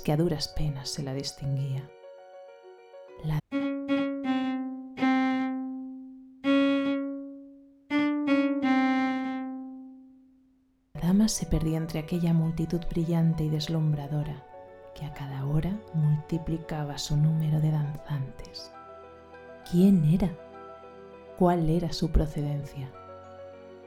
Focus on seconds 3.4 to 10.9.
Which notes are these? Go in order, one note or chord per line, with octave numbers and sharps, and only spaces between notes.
C#4
C#4
C4
C4
C#4
D4
C#4
C4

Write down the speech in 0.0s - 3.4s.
que a duras penas se la distinguía. La